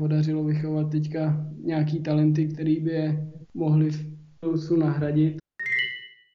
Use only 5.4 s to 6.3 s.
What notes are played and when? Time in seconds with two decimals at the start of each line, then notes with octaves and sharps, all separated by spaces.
5.60 A#6
5.66 C7
5.72 B6
5.79 F#7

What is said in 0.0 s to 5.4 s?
podařilo vychovat teďka nějaký talenty, který by je mohli v budoucnu nahradit